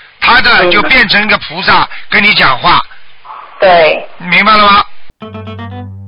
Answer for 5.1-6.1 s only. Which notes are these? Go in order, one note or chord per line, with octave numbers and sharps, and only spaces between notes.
G2 A3
A3
A3
A#3
B3